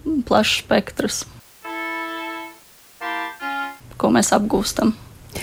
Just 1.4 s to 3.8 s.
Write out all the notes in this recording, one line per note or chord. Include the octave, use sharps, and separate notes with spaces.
E4 A4
A#3 E4 G4 A5 C6
C#4 F4